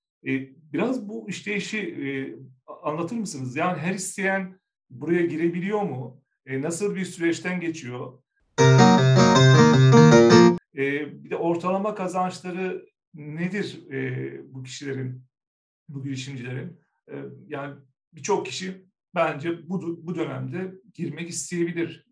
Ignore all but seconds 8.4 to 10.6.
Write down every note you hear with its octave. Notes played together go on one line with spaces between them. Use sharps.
C3 A#4
F#3 A#3 D#4
C3
F#3 A#3 D#4
C3 C5
D#3 A#3
C3
D#3 A#3
A#2 A#4
F3 A#3 A4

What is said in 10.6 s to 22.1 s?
E, bir de ortalama kazançları nedir e, bu kişilerin, bu girişimcilerin? E, yani birçok kişi bence bu, bu dönemde girmek isteyebilir.